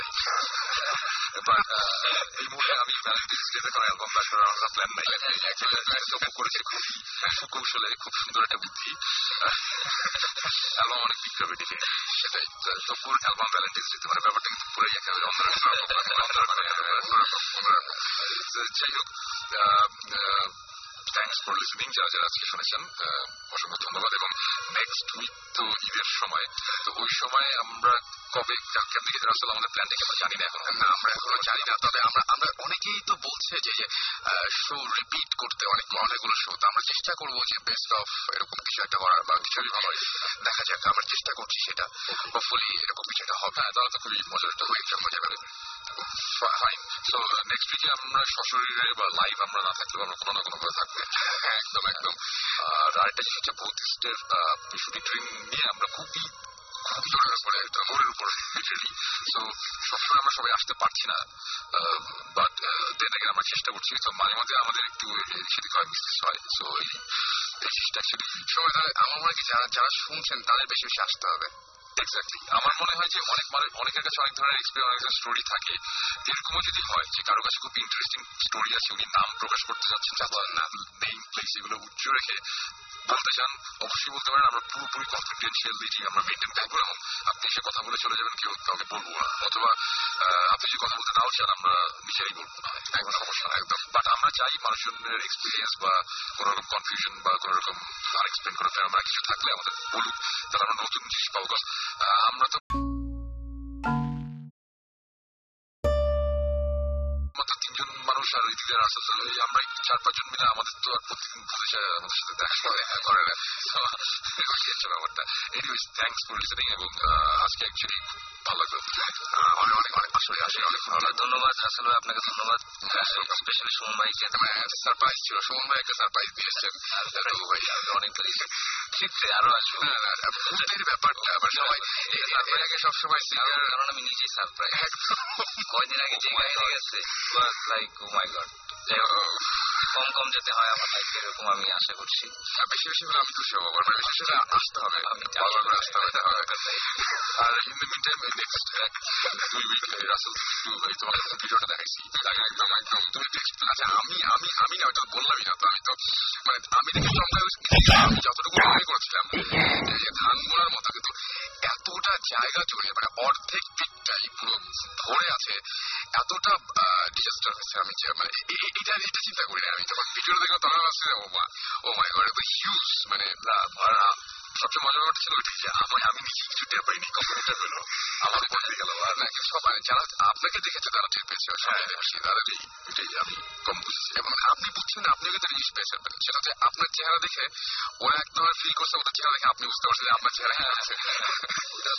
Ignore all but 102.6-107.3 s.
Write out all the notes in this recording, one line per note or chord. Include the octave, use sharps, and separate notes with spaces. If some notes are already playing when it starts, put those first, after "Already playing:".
A#1 C#4 C#6
D3 A#3 A5
C#2 D5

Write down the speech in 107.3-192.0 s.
মাত্র তিনজন মানুষ আর ওই দিকে তো আমরা চার পাঁচজন মিলে আমাদের তো আর প্রতিদিন আমাদের সাথে দেখা করে করে না। হচ্ছে ব্যাপারটা? এনিওয়েজ থ্যাংকস ফর লিসেনিং এবং আজকে অ্যাকচুয়ালি ভালো লাগল। অনেক অনেক অনেক আসলে আসলে অনেক ভালো লাগল। ধন্যবাদ আসলে আপনাকে ধন্যবাদ। স্পেশালি সুমন ভাইকে। সারপ্রাইজ ছিল। সুমন ভাই একটা সারপ্রাইজ দিয়েছেন অনেক ক্ষেত্রে আরও আসবে ব্যাপারটা আবার সবাই এর আগে সবসময় কারণ আমি নিজেই সারপ্রাইজ কয়দিন আগে যে I guess like, oh my god. My god কম কম যেতে হয় আমার লাইফে এরকম আমি আশা করছি। বেশি বেশি করে আমি খুশি হব। আমার বেশি করে আসতে হবে। বারবার করে আসতে হবে আর in the mean time next দুই উইক রাসেল একটু তোমার ভিডিওটা দেখাইছি। একদম একদম তুমি আচ্ছা আমি আমি আমি না ওটা বললামই না তো আমি তো মানে আমি দেখে আমি যতটুকু মনে করেছিলাম যে মতো কিন্তু এতটা জায়গা জুড়ে মানে অর্ধেক দিকটাই পুরো ভরে আছে এতটা ডিজাস্টার হয়েছে। আমি যে মানে এটা এটা চিন্তা করি না আমি যখন ভিডিও দেখলাম তখন ভাবছি ও মা ও মাই গড এত হিউজ মানে আ- সবচেয়ে মজার ব্যাপারটা ছিল ওইটাই যে আমি আমি নিজে কিছু টের পাইনি কম্পিউটার হলো আমার দিয়ে গেল। আর না সবাই যারা আপনাকে দেখেছে তারা টের পেয়েছে। সবাই তারা এই এটাই আমি কম বুঝেছি। এবং আপনি বুঝছেন না আপনিও কিন্তু জিনিস পেয়েছেন। সেটা হচ্ছে আপনার চেহারা দেখে ওরা একদম ফিল করছে ওদের চেহারা দেখে আপনি বুঝতে পারছেন আপনার চেহারা হ্যাঁ আছে। ওটা